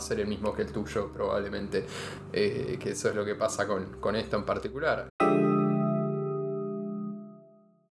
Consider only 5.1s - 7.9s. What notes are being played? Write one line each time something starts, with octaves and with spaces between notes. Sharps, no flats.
D3 F3 G#3 G4 E5 D#6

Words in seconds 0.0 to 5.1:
ser el mismo que el tuyo probablemente, eh, que eso es lo que pasa con, esto en particular.